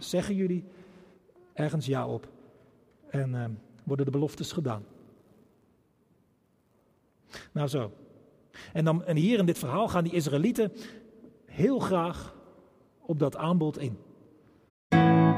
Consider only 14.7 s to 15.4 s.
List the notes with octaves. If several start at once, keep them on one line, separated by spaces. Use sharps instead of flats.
A2 E3 C#4 E4 F#5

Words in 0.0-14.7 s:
Zeggen jullie ergens ja op. En uh, worden de beloftes gedaan. Nou zo. En, dan, en hier in dit verhaal gaan die Israëlieten heel graag op dat aanbod in.